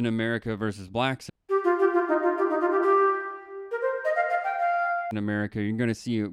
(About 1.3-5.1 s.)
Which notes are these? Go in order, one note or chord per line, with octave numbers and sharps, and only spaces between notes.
G4
F4
G4
F4
D#4
F4
G4
D#4
F4
G4
G4
A#4
C5
D#5
F5
F5
G5
F5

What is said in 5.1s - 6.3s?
in America, you're going to see